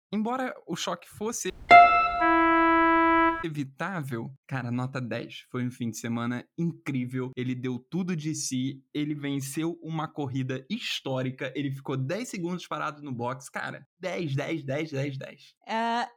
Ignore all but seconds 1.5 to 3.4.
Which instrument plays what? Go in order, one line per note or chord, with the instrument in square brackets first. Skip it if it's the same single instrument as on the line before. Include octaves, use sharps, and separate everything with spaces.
[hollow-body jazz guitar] F5 [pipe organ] E6
[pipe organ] E4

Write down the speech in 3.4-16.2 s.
evitável, cara, nota 10. Foi um fim de semana incrível. Ele deu tudo de si. Ele venceu uma corrida histórica. Ele ficou 10 segundos parado no box. Cara, 10, 10, 10, 10, 10. É,